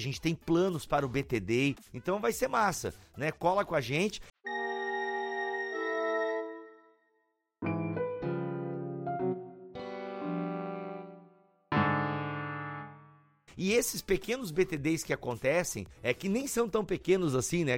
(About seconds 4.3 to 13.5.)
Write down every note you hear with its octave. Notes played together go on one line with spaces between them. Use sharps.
A#3 G4 G#5 A#6
E4 A4 E5
G#2 E3 D7
B4
C#3 F3 G3
F5
C3 F#3
G3 B3 F#4
F3 D4
G#2 D3